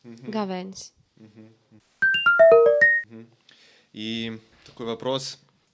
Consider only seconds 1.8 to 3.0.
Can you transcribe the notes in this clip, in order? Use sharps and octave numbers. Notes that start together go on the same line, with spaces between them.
G6
F7
F6
E5
A#4
D5
A#6